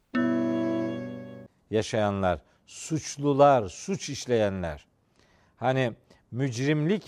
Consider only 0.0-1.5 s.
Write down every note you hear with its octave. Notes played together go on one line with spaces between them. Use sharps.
G2 B2 B3 E4 C#5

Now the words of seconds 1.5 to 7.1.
yaşayanlar, suçlular, suç işleyenler. Hani mücrimlik